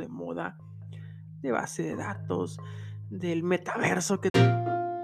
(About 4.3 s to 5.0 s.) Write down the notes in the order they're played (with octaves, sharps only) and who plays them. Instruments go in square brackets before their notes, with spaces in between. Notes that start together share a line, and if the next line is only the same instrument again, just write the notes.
[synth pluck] A#2 F3 C4 G4 A#4 [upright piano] F4
[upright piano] F4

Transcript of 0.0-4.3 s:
de moda, de base de datos, del metaverso que